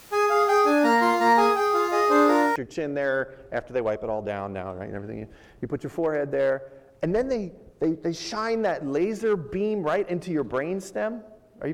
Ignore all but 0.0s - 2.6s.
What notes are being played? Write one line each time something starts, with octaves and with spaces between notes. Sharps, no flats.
G#4 G#5
G#4 F5
G#4 G5
D4 G#5
A#3 A#5
F4 C6
A#3 A#5
G#4 G#5
G#4 G5
F4 F5
G#4 D#5
D4 C5
F4 A#4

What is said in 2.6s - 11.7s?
your chin there after they wipe it all down now, right, and everything. You, put your forehead there, and then they, they, they shine that laser beam right into your brain stem. Are you